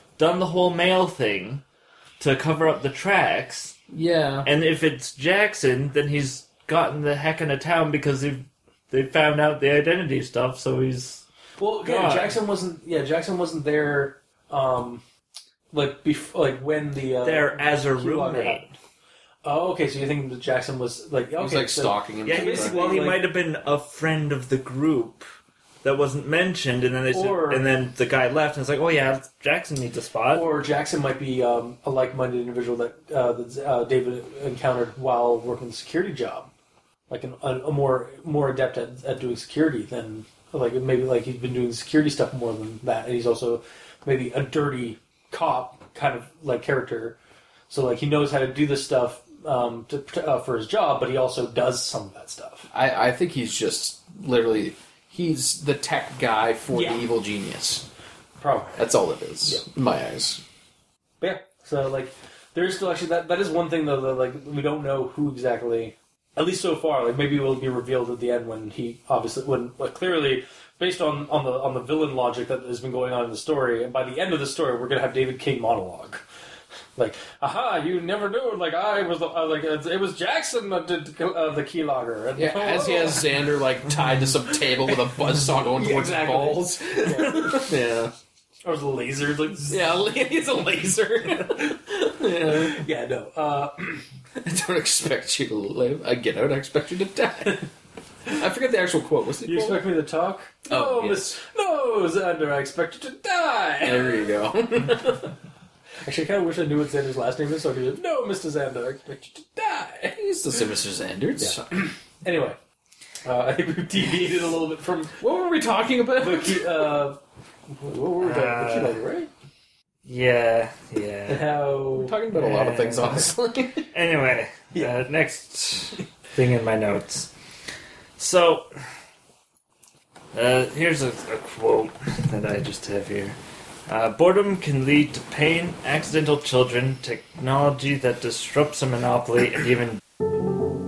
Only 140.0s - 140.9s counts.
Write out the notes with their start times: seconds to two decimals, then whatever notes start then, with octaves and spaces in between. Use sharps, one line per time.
140.20 F#2 A4
140.33 A4
140.40 F#3
140.47 G4
140.60 F#2 A4